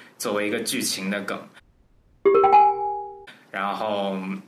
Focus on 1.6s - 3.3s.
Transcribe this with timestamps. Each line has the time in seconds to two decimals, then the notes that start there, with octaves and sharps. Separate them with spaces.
2.26 G4
2.35 A#4
2.44 G5
2.53 G#5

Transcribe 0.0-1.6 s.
作为一个剧情的梗，